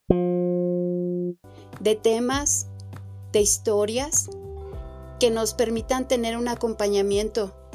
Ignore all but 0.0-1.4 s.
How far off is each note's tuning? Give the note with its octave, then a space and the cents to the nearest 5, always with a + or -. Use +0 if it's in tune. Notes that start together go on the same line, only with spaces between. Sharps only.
F3 +25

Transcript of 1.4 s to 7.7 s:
de temas, de historias que nos permitan tener un acompañamiento